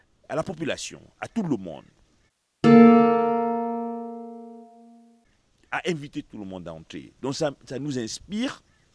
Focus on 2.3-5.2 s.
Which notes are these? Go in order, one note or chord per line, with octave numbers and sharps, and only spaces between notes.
A#3 A4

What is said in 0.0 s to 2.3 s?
à la population, à tout le monde,